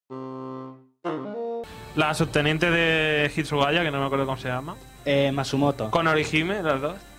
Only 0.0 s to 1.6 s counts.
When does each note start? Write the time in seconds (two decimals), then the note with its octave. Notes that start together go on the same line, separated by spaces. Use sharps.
0.10 C3
1.05 F3
1.09 D#3
1.17 C3
1.25 G#3
1.34 A#3